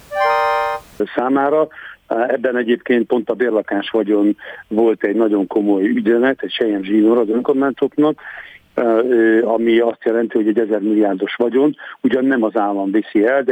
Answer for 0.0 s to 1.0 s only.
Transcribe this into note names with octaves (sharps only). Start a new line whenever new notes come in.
A#4 D5 G5 C6 D#6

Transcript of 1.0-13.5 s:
számára, Ebben egyébként pont a bérlakás vagyon volt egy nagyon komoly ügyenet, egy sejem zsínor az önkormányzatoknak, ami azt jelenti, hogy egy ezer milliárdos vagyon, ugyan nem az állam viszi el, de